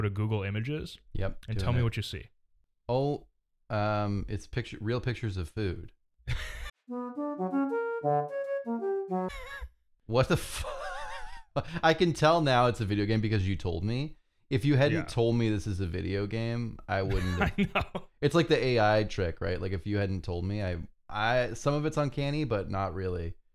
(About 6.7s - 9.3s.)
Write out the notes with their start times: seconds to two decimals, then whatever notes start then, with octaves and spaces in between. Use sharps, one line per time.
6.89 B3
7.16 D4
7.38 F#3
7.51 C#4
7.70 A#4
8.03 D3
8.29 C#5
8.45 C#5
8.65 A#3
8.80 G4
9.09 F#3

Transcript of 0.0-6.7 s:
to Google Images yep. and tell me it. what you see. Oh, um, it's picture real pictures of food.